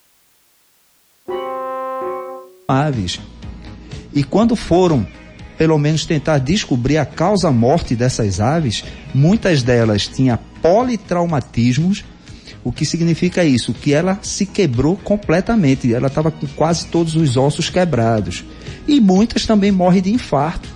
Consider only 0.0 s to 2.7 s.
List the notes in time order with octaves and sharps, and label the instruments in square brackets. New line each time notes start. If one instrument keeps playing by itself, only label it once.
[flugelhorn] C4 [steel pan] F#4 G4 B5
[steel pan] F#4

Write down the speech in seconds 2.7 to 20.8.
aves. E quando foram, pelo menos, tentar descobrir a causa-morte dessas aves, muitas delas tinham politraumatismos. O que significa isso? Que ela se quebrou completamente, ela estava com quase todos os ossos quebrados. E muitas também morrem de infarto.